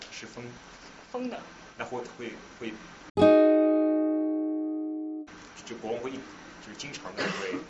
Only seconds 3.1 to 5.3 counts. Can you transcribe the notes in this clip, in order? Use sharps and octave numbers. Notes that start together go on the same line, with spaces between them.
D#4 F#4 G#4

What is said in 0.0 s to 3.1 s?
是封封的。那会会会